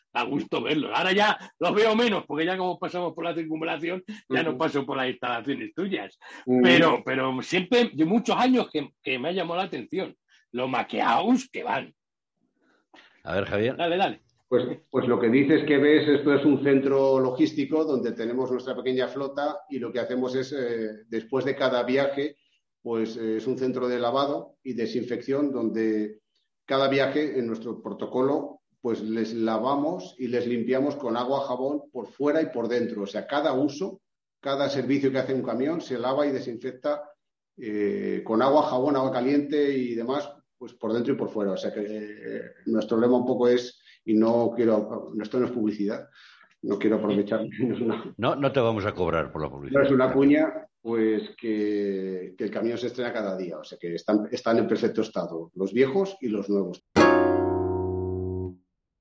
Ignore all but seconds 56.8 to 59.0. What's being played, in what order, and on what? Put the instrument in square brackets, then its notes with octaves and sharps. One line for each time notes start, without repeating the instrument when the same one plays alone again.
[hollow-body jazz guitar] F#2 D#4 F4 C#5